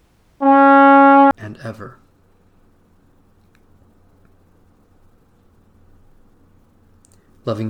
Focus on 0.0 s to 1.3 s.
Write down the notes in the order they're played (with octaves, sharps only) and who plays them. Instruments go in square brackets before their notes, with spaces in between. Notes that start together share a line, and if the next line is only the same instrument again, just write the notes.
[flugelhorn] C#4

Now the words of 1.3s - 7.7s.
and ever. Loving